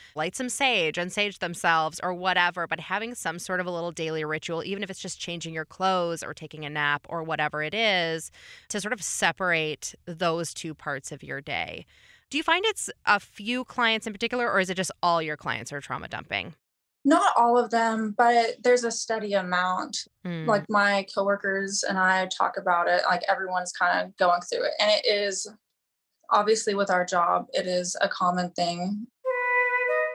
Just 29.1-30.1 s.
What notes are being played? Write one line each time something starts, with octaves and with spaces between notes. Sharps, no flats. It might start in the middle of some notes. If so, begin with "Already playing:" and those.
C5
B4
D#5